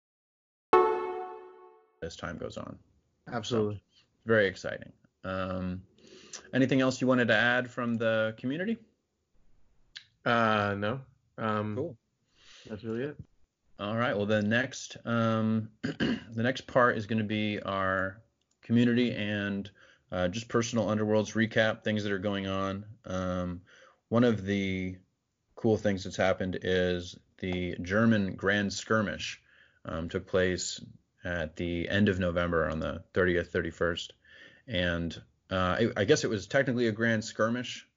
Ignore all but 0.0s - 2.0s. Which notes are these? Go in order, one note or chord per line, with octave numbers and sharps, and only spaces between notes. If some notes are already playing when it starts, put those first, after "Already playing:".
F#4 A4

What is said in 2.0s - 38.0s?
as time goes on. Absolutely. So, very exciting. Um, anything else you wanted to add from the community? Uh, no. Um, cool. That's really it. All right. Well, the next um, the next part is going to be our community and uh, just personal underworlds recap, things that are going on. Um, one of the cool things that's happened is the German Grand Skirmish um, took place at the end of November on the 30th, 31st, and uh, I, I, guess it was technically a Grand Skirmish